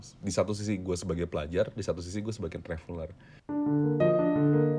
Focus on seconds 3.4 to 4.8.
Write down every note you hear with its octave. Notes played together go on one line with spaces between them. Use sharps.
D4
D3
A#3
F3 D#5
D4
D3
A#3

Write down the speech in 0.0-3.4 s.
di satu sisi gue sebagai pelajar, di satu sisi gue sebagai traveler.